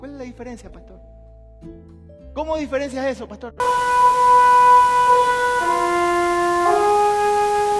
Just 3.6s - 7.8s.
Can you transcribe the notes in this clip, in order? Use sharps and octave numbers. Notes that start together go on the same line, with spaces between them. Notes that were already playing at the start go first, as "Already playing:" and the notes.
Already playing: B4
B4
B4
F4
G#4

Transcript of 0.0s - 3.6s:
¿Cuál es la diferencia, pastor? ¿Cómo diferencias eso, pastor?